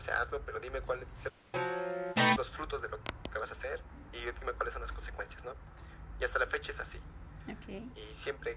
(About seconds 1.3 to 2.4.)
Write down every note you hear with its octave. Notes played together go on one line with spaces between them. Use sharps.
F3 F#3
B2 A3 D#4 G5